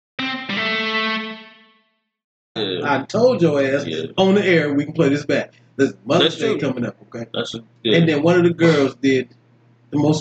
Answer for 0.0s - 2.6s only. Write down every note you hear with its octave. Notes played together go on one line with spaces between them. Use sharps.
C4
G3
A3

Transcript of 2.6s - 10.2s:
Yeah. I, I told your ass Yeah. on the air. We can play this back. Listen, Mother's Day coming up. Okay. That's a, yeah. And then one of the girls did the most